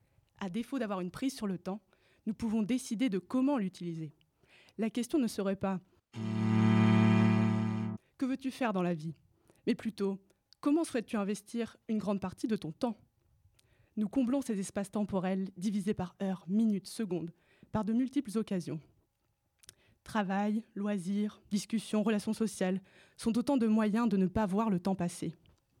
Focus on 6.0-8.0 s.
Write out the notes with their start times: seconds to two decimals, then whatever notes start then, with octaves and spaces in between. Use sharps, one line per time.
6.19 A2 F#3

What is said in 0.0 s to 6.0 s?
À défaut d'avoir une prise sur le temps, nous pouvons décider de comment l'utiliser. La question ne serait pas